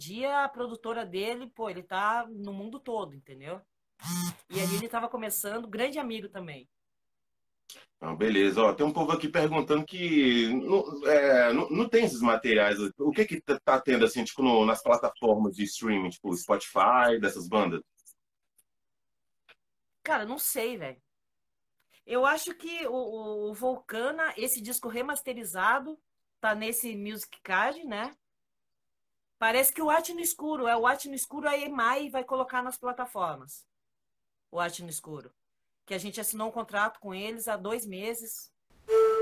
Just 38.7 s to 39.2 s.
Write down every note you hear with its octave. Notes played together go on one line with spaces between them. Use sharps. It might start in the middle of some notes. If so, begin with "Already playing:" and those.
A4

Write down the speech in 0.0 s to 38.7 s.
dia, a produtora dele, pô, ele tá no mundo todo, entendeu? E ali ele estava começando, grande amigo também. Então, beleza. Ó, tem um povo aqui perguntando que não, é, não, não tem esses materiais. O que que tá- tá tendo, assim, tipo, no- nas plataformas de streaming, tipo Spotify, dessas bandas? Cara, não sei, velho. Eu acho que o, o, Volcana, esse disco remasterizado, tá nesse Music Card, né? Parece que o Arte no Escuro, é o Arte no Escuro, a EMAI vai colocar nas plataformas. O Arte no Escuro. Que a gente assinou um contrato com eles há dois meses,